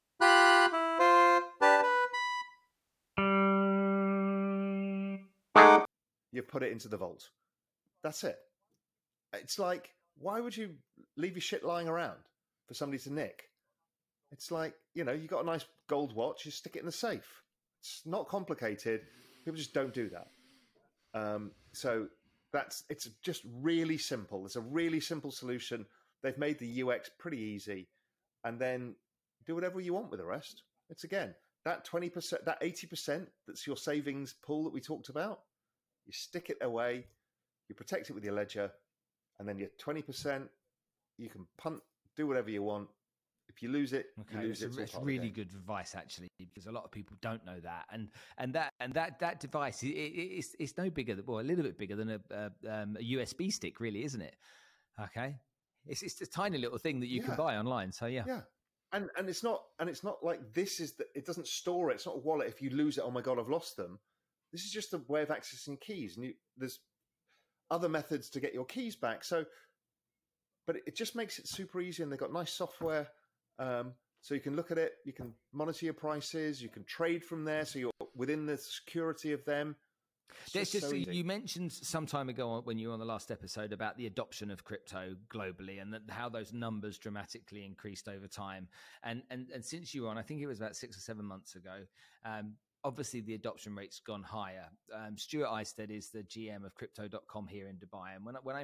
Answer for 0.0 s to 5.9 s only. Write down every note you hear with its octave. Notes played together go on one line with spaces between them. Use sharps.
F4 G4 B5 F#6
E4
F4 C5
D4 G4 B4 A5
B4
B5
G3
G#3 A3 D#4 G#4 F#5 D6